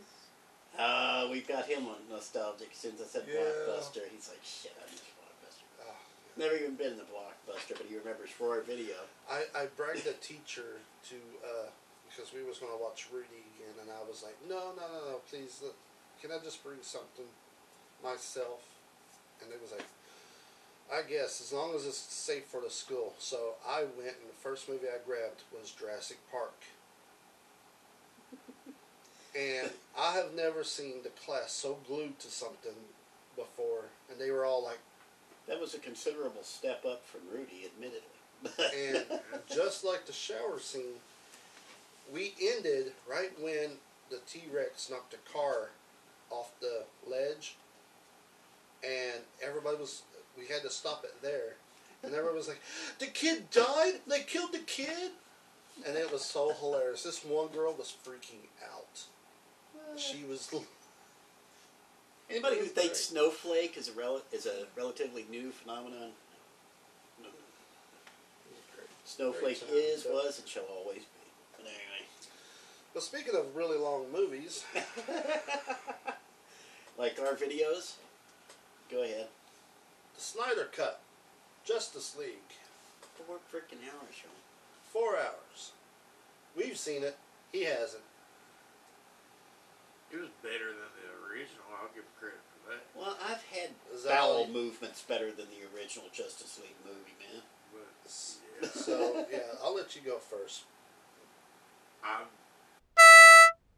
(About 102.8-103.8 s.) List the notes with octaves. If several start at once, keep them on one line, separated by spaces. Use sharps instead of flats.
E5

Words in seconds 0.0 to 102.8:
uh, we got him on nostalgic since I said Yeah. Blockbuster. He's like, shit, I miss Blockbuster. Oh, Never even been in the Blockbuster, but he remembers Roar Video. I, I bragged the teacher to uh, because we was going to watch Rudy again, and I was like, no, no, no, no, please, look, can I just bring something myself? and it was like, I guess as long as it's safe for the school. So I went, and the first movie I grabbed was Jurassic Park. And I have never seen the class so glued to something before, and they were all like, That was a considerable step up from Rudy, admittedly. and just like the shower scene, we ended right when the T Rex knocked the car off the ledge, and everybody was. We had to stop it there, and everybody was like, "The kid died! They killed the kid!" And it was so hilarious. This one girl was freaking out. She was. Anybody who thinks snowflake is a rel- is a relatively new phenomenon, no. snowflake Great is, was, and shall always be. But anyway, But speaking of really long movies, like our videos, go ahead. the Snyder Cut, Justice League. Four freaking hours, Sean. Four hours. We've seen it. He hasn't. It was better than the original. I'll give credit for that. Well, I've had Is bowel movements better than the original Justice League movie, man. But yeah, So yeah, I'll let you go first. I